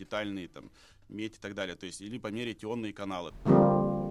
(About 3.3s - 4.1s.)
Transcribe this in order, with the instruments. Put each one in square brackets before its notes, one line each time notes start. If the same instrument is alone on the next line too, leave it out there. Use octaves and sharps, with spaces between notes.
[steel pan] D3 F3 G3 A#3 C4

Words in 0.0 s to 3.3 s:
детальные, там, медь и так далее. То есть, или померить ионные каналы.